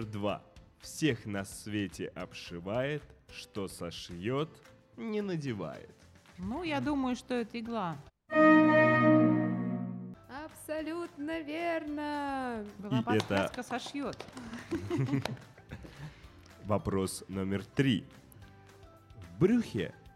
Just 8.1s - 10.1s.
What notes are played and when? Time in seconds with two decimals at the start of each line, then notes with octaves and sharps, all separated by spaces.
8.33 B2 F#3 A#3 D#4 D#5
8.67 D#4 D#5